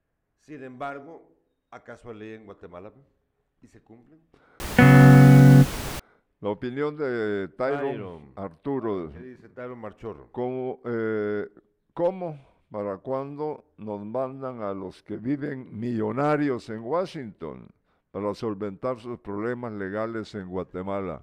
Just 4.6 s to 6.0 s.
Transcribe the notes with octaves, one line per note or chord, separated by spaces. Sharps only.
C#3 F#3 B3